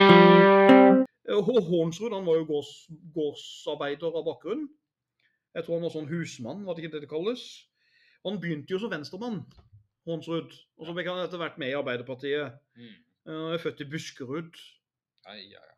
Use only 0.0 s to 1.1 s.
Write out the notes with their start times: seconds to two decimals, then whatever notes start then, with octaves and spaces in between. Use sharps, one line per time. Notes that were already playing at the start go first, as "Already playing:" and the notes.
Already playing: G3
0.09 F3
0.69 C4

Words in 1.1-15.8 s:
Og Hornsrud han var jo gårds, gårdsarbeider av bakgrunn. Jeg tror han var sånn husmann, var det ikke det det kalles? Han begynte jo som venstremann, Hornsrud. Og så ble han etter hvert med i Arbeiderpartiet. Mm. Han er født i Buskerud, Ai, ja, ja.